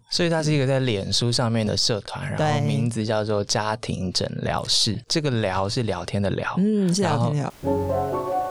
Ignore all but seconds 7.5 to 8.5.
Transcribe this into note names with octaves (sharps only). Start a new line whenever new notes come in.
F#1 C#4 G#4 C#5 A5
C5 E5 F#5
F#4 D5 A5 C#6
C#5 F#5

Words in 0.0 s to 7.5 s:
所以它是一个在脸书上面的社团，然后名字叫做家庭诊疗室。这个“聊”是聊天的“聊”，嗯，是聊天聊。